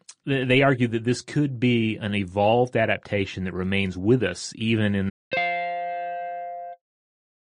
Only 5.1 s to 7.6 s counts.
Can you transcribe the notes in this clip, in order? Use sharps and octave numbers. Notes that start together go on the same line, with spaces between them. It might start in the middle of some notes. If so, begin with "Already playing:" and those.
C5 F5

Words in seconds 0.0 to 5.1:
they argue that this could be an evolved adaptation that remains with us even in